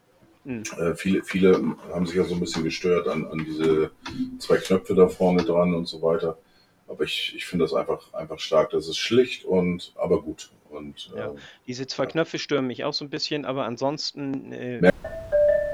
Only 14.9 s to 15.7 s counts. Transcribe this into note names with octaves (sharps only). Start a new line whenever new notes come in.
E5
D5
D#5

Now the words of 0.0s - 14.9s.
Mhm. Äh, viele, viele haben sich ja so ein bisschen gestört an, an diese zwei Knöpfe da vorne dran und so weiter. Aber ich, ich finde das einfach, einfach stark. Das ist schlicht und aber gut. Und, ja, äh, diese zwei Knöpfe stören mich auch so ein bisschen, aber ansonsten äh,